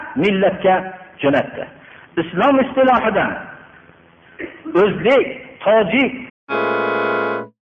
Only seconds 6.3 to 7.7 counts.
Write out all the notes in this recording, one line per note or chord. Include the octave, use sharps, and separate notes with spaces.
A#2 G#3 A3 C#4 B4 C5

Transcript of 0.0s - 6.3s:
millatga jo'natdi. Islom istilohida o'zbek tojik